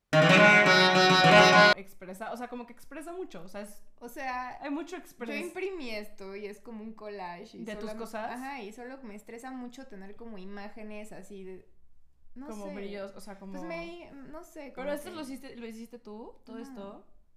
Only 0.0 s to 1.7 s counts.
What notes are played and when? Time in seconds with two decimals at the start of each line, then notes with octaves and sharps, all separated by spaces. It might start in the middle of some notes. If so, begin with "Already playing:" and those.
0.13 D#3
0.22 E3
0.29 F#3
0.37 G#3
0.66 F#3
0.95 F#3
1.10 F#3
1.24 E3
1.31 G#3
1.38 F#3
1.53 G#3